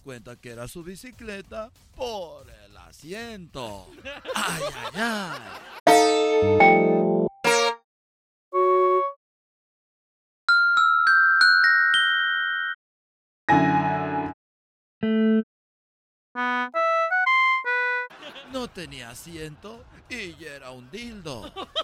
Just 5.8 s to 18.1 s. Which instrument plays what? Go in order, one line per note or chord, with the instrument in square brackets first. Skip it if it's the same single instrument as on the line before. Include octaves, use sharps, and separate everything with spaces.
[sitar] D#4 A4 [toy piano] F5
[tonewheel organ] G2
[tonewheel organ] F3 G3 A3 [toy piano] G5
[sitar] A#3 A#4 [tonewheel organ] C#5 F6
[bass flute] F#4 [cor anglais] C#5
[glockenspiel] F6
E6
G6
F#6
A#6
G7
[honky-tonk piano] F#2 D3 E4 G#5 A#6
[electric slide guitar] A3
[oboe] B3
E5
F#5
C6
B4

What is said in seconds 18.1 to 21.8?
No tenía asiento y era un dildo.